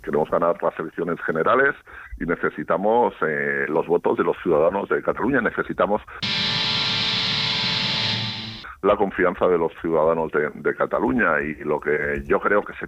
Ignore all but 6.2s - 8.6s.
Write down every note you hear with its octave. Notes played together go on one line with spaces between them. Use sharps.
A2 G3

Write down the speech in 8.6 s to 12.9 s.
la confianza de los ciudadanos de, de Cataluña y lo que yo creo que se